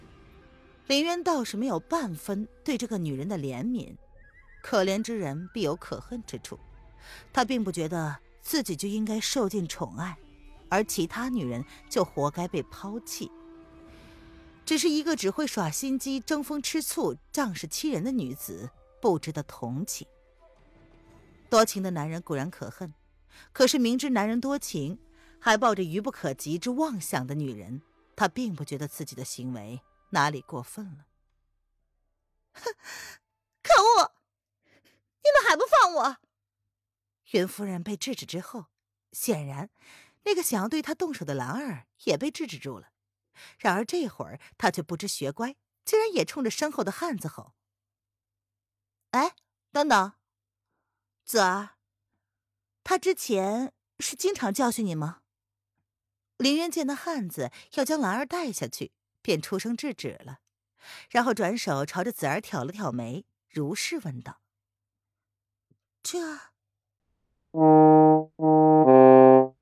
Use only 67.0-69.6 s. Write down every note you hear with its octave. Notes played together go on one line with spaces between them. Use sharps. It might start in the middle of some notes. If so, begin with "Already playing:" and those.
D#3
D#3
C3